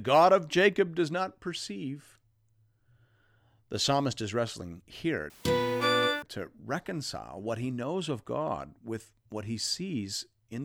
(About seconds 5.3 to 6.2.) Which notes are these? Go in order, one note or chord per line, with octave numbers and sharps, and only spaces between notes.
A#2 B3 B4
D4 B4 D6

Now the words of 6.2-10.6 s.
to reconcile what he knows of God with what he sees in